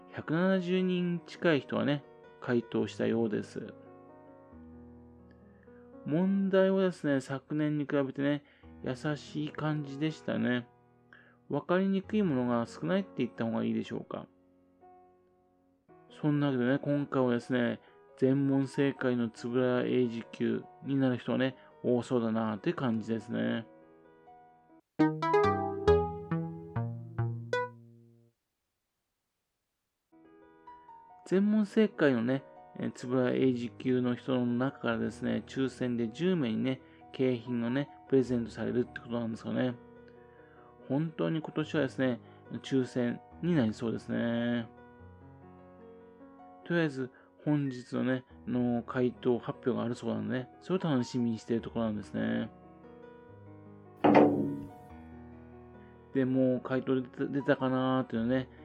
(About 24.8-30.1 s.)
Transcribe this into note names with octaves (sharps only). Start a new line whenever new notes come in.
D#3 D#4
E4
G#4
G2 G4
E2 G#4
E3
A#2
A#2
B4